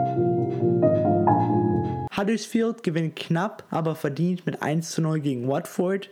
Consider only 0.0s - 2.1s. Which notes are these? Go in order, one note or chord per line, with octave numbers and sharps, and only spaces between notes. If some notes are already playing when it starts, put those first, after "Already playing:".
Already playing: C2 F5
A#2 F3
C2
A#2 F3
G#1 D#5
G#2 F3 F5
A#1 G#5
G#2 F3
F1